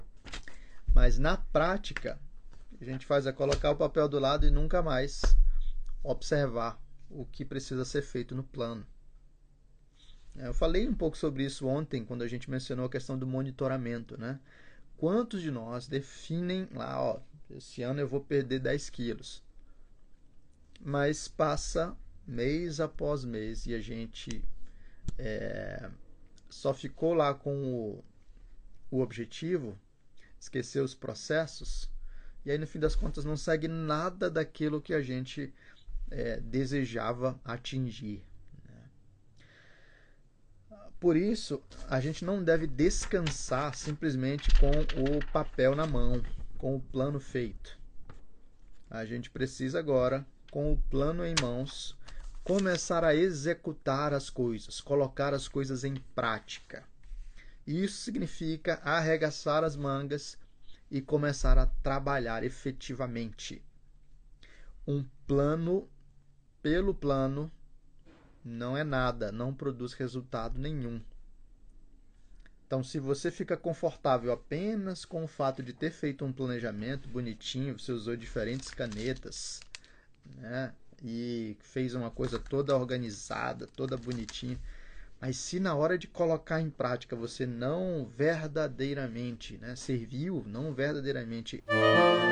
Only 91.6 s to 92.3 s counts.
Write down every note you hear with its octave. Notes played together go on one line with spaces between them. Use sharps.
A2 D5
D#5
F3 D5
A#2